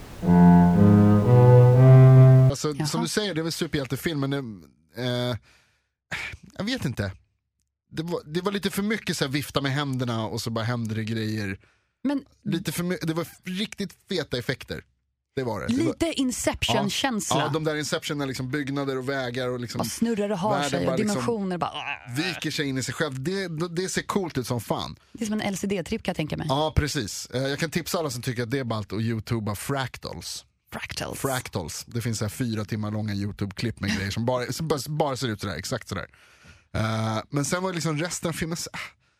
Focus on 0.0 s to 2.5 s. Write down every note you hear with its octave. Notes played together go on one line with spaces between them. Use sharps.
F2
G#2
B2
C3